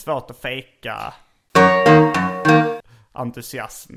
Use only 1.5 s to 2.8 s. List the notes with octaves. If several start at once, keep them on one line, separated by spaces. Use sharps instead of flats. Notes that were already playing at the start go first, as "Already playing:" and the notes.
F#2 A#4 C#5
D#3 A#3
F#2
D#3 A#3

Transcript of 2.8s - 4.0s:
entusiasm.